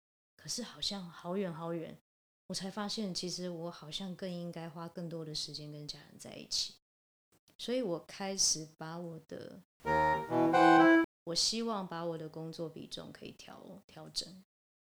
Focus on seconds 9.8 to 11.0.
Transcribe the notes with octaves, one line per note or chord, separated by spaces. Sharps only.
D#2 A#4
B2 E3
E3 C5 F#5 G5
E4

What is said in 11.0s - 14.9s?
我希望把我的工作比重可以调调整。